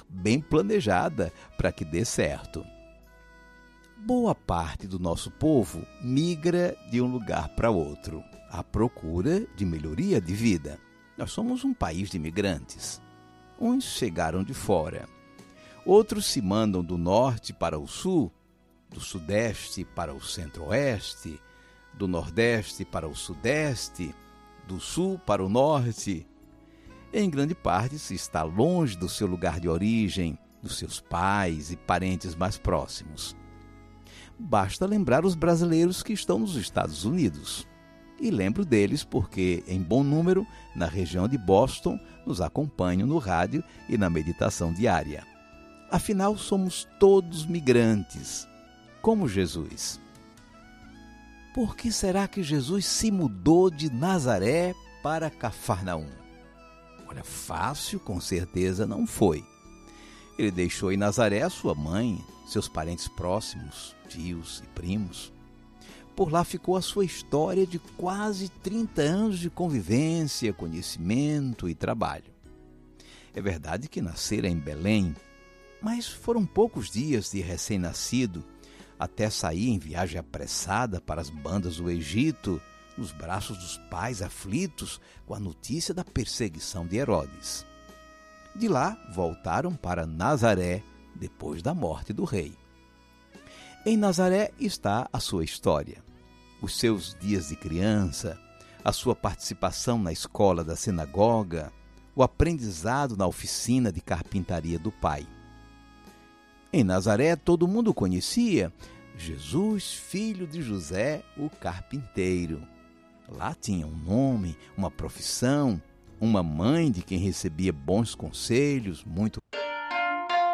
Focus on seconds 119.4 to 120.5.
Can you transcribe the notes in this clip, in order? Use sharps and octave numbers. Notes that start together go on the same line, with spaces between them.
D4 A#4
F4
F4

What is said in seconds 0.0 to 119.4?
bem planejada para que dê certo. Boa parte do nosso povo migra de um lugar para outro, à procura de melhoria de vida. Nós somos um país de imigrantes. Uns chegaram de fora, outros se mandam do norte para o sul, do sudeste para o centro-oeste, do nordeste para o sudeste, do sul para o norte. Em grande parte se está longe do seu lugar de origem, dos seus pais e parentes mais próximos. Basta lembrar os brasileiros que estão nos Estados Unidos. E lembro deles porque, em bom número, na região de Boston, nos acompanham no rádio e na meditação diária. Afinal, somos todos migrantes, como Jesus. Por que será que Jesus se mudou de Nazaré para Cafarnaum? Olha, fácil com certeza não foi. Ele deixou em Nazaré sua mãe, seus parentes próximos, tios e primos. Por lá ficou a sua história de quase 30 anos de convivência, conhecimento e trabalho. É verdade que nascera em Belém, mas foram poucos dias de recém-nascido até sair em viagem apressada para as bandas do Egito, nos braços dos pais aflitos com a notícia da perseguição de Herodes. De lá voltaram para Nazaré depois da morte do rei. Em Nazaré está a sua história, os seus dias de criança, a sua participação na escola da sinagoga, o aprendizado na oficina de carpintaria do pai. Em Nazaré todo mundo conhecia Jesus, filho de José, o carpinteiro. Lá tinha um nome, uma profissão, uma mãe de quem recebia bons conselhos, muito